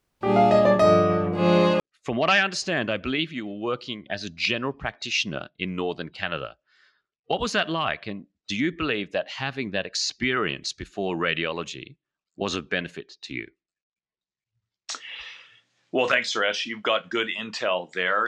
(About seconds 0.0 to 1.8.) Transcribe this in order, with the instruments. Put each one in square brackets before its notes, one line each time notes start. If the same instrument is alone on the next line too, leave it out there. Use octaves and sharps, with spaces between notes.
[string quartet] A#2 G3 D4 G#4 [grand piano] G4
[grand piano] F5
D#5
D5
[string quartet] G2 D3 F3 [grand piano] D#5
[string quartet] F3 G#3 D4 G#4 C5